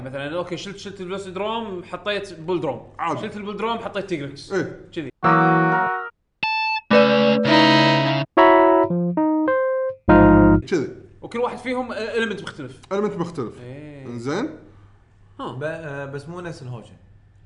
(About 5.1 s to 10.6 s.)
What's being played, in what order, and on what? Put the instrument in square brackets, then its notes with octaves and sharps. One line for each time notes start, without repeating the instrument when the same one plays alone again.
[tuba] E3 [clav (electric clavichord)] F#3 A#3 [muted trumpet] F#4 [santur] D#5 D6 E6
[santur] A#4
[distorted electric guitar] A5
[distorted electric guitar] C#2 C#4 [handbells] A3 B4 D5
[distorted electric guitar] C#3 [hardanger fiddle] D#4 E4
[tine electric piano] E4 F#4 C#5 E5 A#5 B5
F3
D#4
C5
A1 G#2 F3 D#4 F4 F6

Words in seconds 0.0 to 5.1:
مثلا أوكي شلت شلت ال Velocidrome حطيت Bulldrome. عادي. شلت ال Bulldrome حطيت Tigrex إيه كذي.